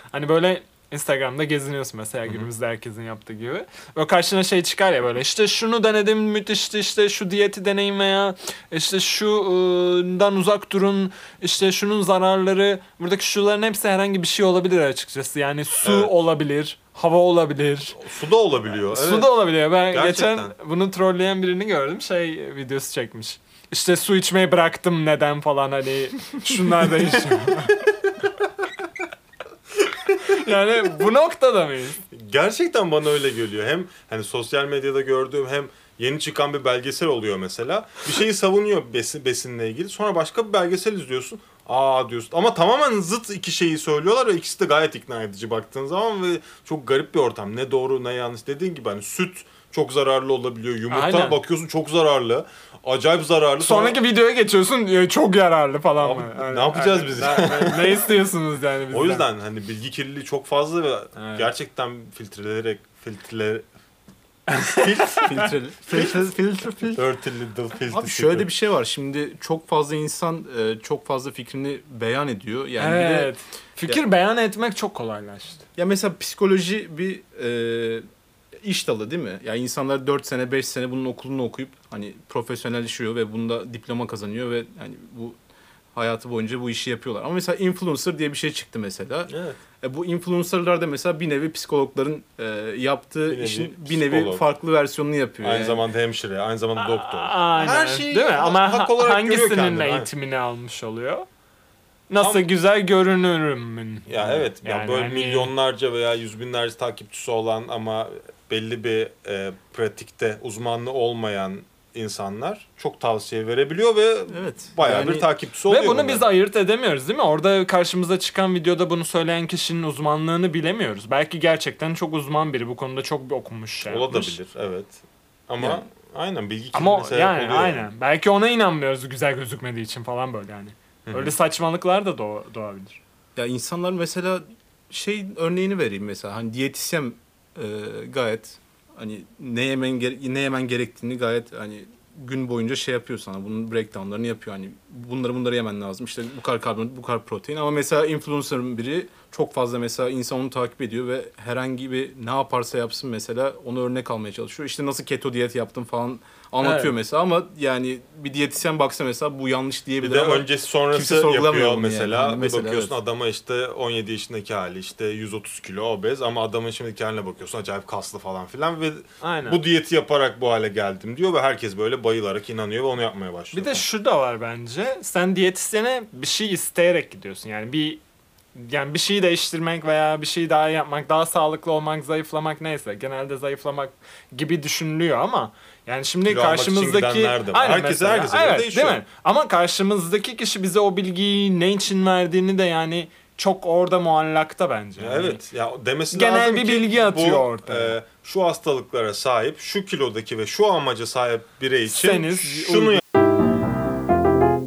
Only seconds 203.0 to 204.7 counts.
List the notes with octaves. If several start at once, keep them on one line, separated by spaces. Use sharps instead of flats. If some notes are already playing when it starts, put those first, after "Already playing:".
G#2 E4 G4
A#1
C2
C3
F1 F4
E4 G4
C3
F4 G#4